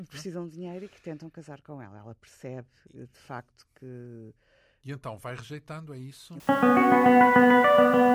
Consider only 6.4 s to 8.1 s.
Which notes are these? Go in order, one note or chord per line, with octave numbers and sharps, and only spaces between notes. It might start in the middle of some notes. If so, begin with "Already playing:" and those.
C#4
B3
F#4
B3
B3
B4
B3
B4
D5
B3
B3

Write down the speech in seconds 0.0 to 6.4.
É? Precisam não? de dinheiro e que tentam casar com ela. Ela percebe, de facto, que E então vai rejeitando, é isso?